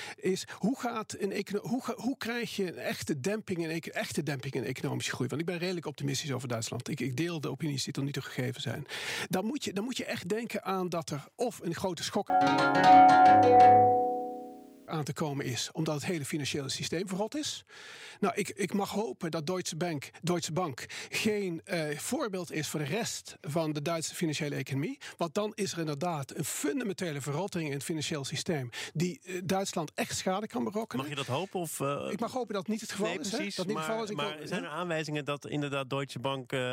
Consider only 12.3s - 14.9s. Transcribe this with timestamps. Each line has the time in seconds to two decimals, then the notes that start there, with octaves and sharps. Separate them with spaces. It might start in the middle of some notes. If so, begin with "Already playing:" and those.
Already playing: F#3 C#4
12.41 C#3
12.47 D#4
12.58 C#4 F4
12.75 F#3
12.84 D#4
12.92 C#4
13.09 F#3 F4
13.25 G#2
13.43 B3
13.60 G#2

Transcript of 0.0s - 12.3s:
is: hoe, gaat een hoe, hoe krijg je een echte demping, in, echte demping in economische groei? Want ik ben redelijk optimistisch over Duitsland. Ik, ik deel de opinies die tot nu toe gegeven zijn. Dan moet, je, dan moet je echt denken aan dat er of een grote schok